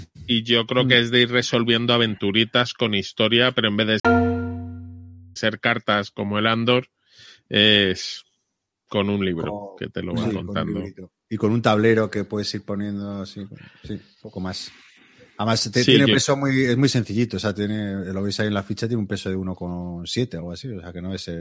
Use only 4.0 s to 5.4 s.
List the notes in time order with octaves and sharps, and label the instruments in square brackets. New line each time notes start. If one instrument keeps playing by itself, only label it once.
[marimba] F#2 B3 A#4 F5 F6